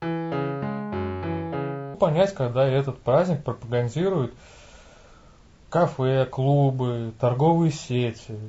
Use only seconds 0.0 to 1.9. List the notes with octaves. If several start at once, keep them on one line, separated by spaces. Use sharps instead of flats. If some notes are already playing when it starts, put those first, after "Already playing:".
E3
C#3
G#3
F#2
E3
C#3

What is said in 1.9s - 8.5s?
понять, когда этот праздник пропагандируют кафе, клубы, торговые сети.